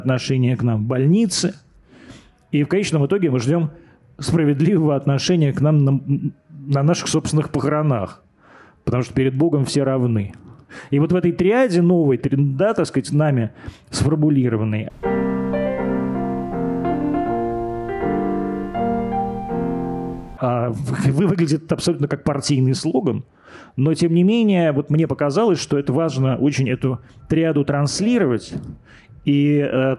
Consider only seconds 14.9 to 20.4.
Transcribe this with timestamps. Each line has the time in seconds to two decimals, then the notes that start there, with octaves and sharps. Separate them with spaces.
15.03 C3 G3 A#3 G4
15.53 D5
15.66 C5
15.78 C3 G3 A#3 A#4
16.15 F4
16.52 C3 F3 A#3
16.85 F4
16.89 D4
17.01 D4
17.14 F4
17.26 A#2 A#3 F4
17.88 G4
18.00 D3 G3 A#3 F4
18.74 A#2 G3 A#3 F5
19.12 G5
19.49 C3 F3 A#3